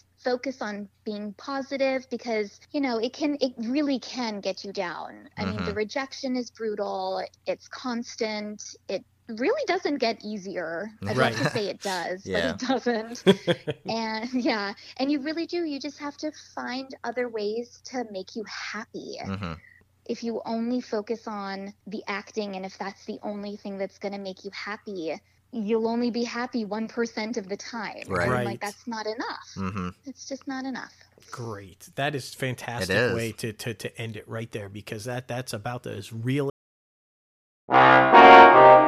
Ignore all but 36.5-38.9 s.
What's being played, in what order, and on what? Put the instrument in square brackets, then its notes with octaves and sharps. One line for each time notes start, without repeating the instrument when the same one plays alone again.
[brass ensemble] C2
A3 A#3 C#4 D#4 F4 F#4
C3 D#4 G4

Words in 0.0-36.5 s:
focus on being positive because, you know, it can it really can get you down. I mean, the rejection is brutal. It's constant. It really doesn't get easier. I'd Right. to say it does, Yeah. but it doesn't. and yeah, and you really do. You just have to find other ways to make you happy. hmm If you only focus on the acting and if that's the only thing that's going to make you happy, you'll only be happy 1% of the time. Right. Right. Like that's not enough. hmm It's just not enough. Great. That is fantastic It is. way to, to, to end it right there because that that's about the, as real